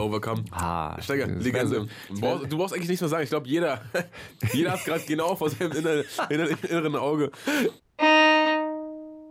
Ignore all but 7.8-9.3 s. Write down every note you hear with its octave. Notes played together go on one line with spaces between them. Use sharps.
D#4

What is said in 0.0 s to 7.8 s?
overcome. Ah, Steiger, Legende. Du brauchst, du brauchst eigentlich nichts mehr sagen. Ich glaube, jeder, jeder hat gerade genau vor seinem inneren, inneren, inneren Auge.